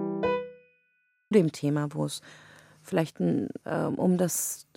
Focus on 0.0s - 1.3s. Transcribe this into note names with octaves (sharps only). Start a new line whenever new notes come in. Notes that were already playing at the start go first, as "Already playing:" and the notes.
Already playing: E3 G3
B4